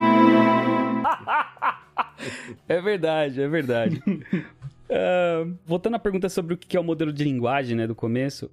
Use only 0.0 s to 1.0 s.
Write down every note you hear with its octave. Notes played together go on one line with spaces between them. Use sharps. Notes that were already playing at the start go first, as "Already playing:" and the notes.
Already playing: B2 A3 C4 E4